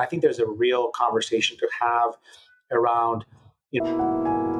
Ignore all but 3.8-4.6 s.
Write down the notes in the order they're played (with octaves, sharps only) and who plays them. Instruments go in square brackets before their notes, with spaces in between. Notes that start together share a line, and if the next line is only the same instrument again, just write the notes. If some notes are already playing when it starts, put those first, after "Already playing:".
Already playing: [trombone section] B2 A#3 E4 [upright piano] E5
[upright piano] F#5
G#5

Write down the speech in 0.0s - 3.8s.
I think there's a real conversation to have around you